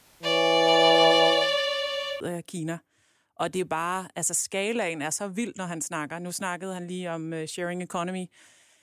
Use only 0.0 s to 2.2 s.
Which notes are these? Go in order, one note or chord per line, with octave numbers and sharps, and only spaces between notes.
E3 C#5 D5